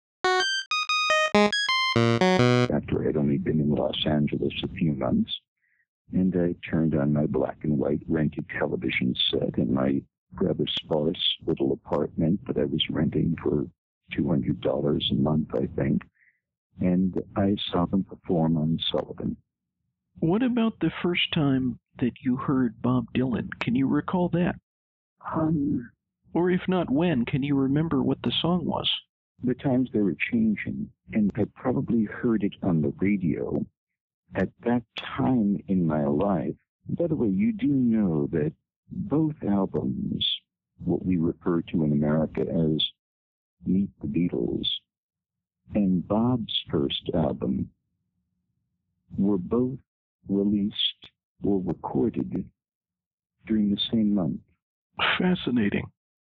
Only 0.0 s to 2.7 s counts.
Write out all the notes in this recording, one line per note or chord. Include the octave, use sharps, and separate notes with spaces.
F#4
G6
D#6
D#6
D#5
G#3
G#6
C6
A#2
F#3
B2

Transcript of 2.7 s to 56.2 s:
after I'd only been in Los Angeles a few months. And I turned on my black and white rented television set in my rather sparse little apartment that I was renting for $200 a month, I think. And I saw them perform on Sullivan. What about the first time that you heard Bob Dylan? Can you recall that? Um, Or if not when, can you remember what the song was? the times they were changing, and I probably heard it on the radio at that time in my life. By the way, you do know that both albums, what we refer to in America as Meet the Beatles, and Bob's first album were both released or recorded during the same month. Fascinating.